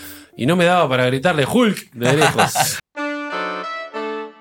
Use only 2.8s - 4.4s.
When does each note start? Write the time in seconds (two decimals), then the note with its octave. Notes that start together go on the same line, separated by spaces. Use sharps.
2.96 D4
3.30 F#3 D4 D#4 A4 C5 D5
3.63 E5
3.93 A3 D4 A4